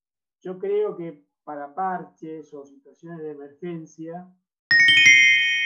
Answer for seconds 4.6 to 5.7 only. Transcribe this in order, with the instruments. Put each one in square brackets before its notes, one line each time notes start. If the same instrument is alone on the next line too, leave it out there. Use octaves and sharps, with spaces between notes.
[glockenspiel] A#6
C#7
G7
D#7
C7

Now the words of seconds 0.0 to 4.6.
Yo creo que para parches o situaciones de emergencia